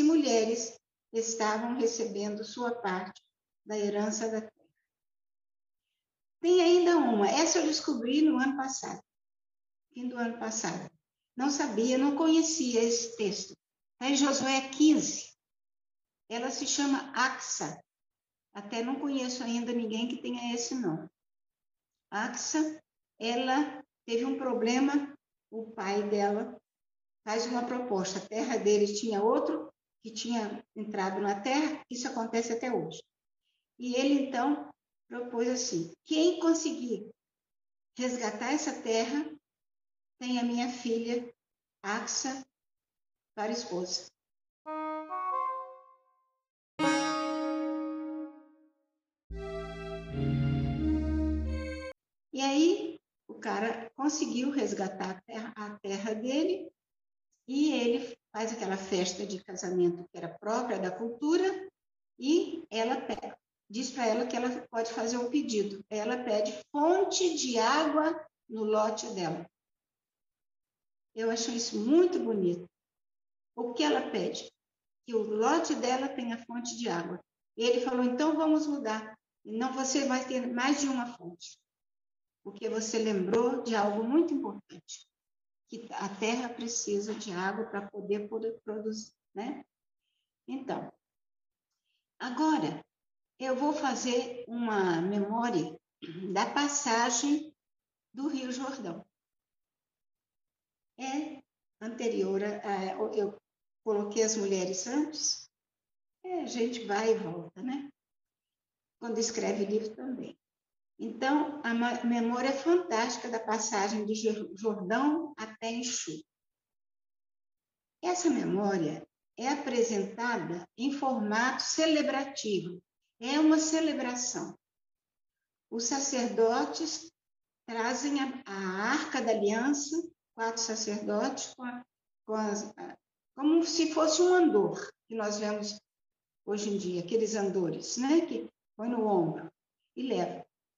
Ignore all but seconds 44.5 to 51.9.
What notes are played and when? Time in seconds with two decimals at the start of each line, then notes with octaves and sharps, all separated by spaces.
44.66 D#4
45.10 F#4
45.32 C5
46.79 C#4 D#4
49.30 A1 G4 E5
50.07 D#2 C#3 F5
50.76 D2 D#4
51.42 C5 C#7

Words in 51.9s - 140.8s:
E aí o cara conseguiu resgatar a terra, a terra dele e ele faz aquela festa de casamento que era própria da cultura e ela pega, diz para ela que ela pode fazer um pedido. Ela pede fonte de água no lote dela. Eu acho isso muito bonito. O que ela pede? Que o lote dela tenha fonte de água. Ele falou: então vamos mudar. Não você vai ter mais de uma fonte. Porque você lembrou de algo muito importante. Que a terra precisa de água para poder, poder produzir, né? Então, agora, eu vou fazer uma memória da passagem do Rio Jordão. É anterior a, eu coloquei as mulheres antes, é, a gente vai e volta, né? Quando escreve livro também. Então, a memória é fantástica da passagem de Jordão até Enxu. Essa memória é apresentada em formato celebrativo, é uma celebração. Os sacerdotes trazem a, a arca da aliança, quatro sacerdotes, com, a, com as, como se fosse um andor que nós vemos hoje em dia, aqueles andores, né, que põe no ombro e leva.